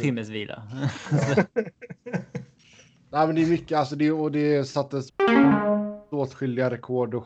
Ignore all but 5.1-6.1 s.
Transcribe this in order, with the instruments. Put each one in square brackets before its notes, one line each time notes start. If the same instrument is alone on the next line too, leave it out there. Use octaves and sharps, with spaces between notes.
[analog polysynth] G4
A#3
C#4
D3
G#3